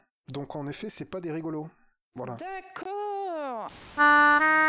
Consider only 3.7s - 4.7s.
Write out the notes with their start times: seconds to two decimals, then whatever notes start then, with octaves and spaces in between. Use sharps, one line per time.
3.99 D4
4.40 D#4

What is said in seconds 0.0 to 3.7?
Donc en effet, c'est pas des rigolos. Voilà. D'accord.